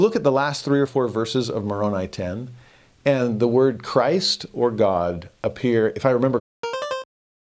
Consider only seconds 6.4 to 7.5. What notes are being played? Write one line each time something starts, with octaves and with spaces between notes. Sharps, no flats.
A#4
C5
D5
C5